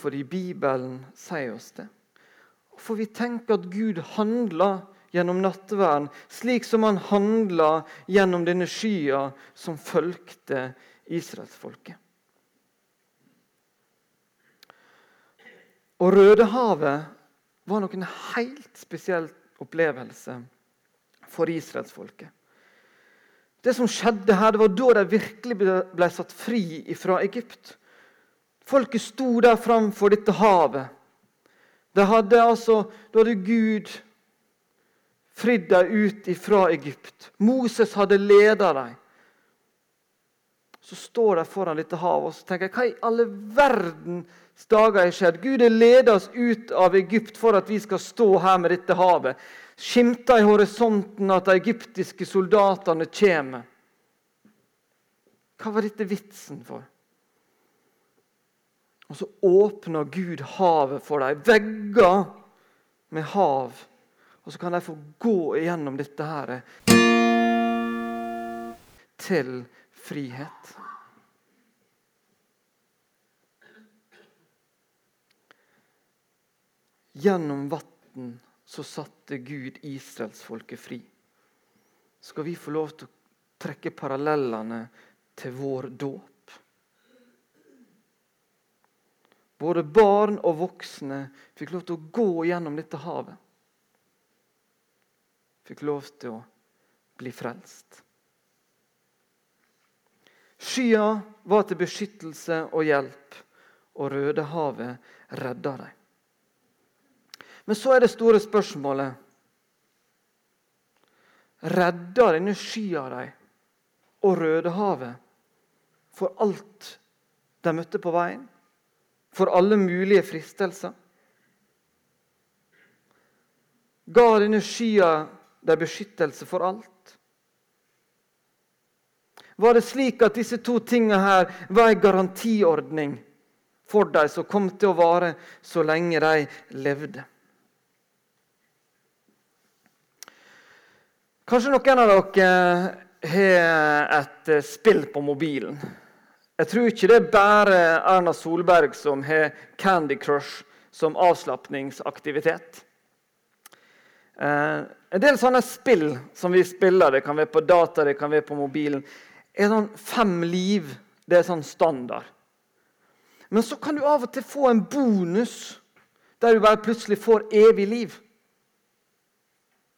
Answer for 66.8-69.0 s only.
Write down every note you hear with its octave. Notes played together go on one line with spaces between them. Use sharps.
A#3 F4